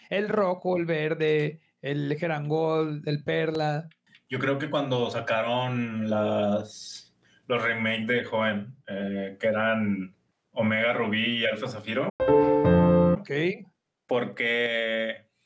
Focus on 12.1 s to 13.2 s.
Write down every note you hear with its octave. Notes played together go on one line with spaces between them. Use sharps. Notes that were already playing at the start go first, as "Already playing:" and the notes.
C5
D3 A4
F2 C5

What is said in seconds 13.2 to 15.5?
Ok. Porque